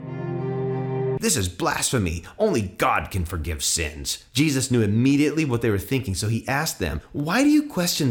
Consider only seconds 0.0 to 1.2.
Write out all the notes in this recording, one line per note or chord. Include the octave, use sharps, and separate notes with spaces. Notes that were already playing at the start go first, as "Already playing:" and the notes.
Already playing: F2 C3 D#3
F4
G4
G4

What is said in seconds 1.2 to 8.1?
This is blasphemy. Only God can forgive sins. Jesus knew immediately what they were thinking, so he asked them, Why do you question